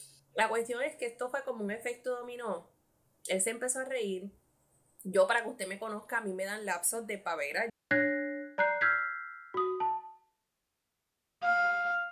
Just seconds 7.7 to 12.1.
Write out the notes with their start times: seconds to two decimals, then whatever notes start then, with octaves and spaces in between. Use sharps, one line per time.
7.91 D4 C#5 F#6 G#6 A#6 C7
8.58 D5 A#5 F#6 G6 C7
8.81 E6 F6 G6 G#6 B6 C7
9.54 F#4 D#6
9.80 A5
11.43 F5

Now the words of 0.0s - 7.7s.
La cuestión es que esto fue como un efecto dominó. Él se empezó a reír. Yo, para que usted me conozca, a mí me dan lapsos de pavera.